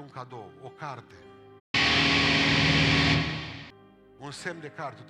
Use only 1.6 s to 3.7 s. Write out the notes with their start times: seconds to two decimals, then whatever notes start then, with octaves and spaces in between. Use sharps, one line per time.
1.75 D#2 C#3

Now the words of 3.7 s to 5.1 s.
un semn de carte,